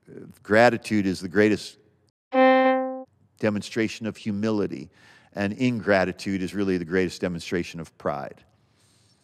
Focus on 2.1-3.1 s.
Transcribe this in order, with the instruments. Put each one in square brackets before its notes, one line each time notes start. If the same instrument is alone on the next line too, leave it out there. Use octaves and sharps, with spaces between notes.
[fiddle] C4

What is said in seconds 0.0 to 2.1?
Gratitude is the greatest